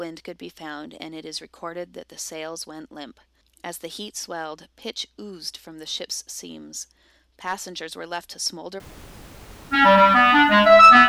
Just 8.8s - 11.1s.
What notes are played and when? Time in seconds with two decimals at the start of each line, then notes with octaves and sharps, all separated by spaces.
9.72 C#4
9.84 G3
9.96 G3
10.15 B3
10.33 D4
10.50 G#3
10.67 E5
10.79 E6
10.92 B3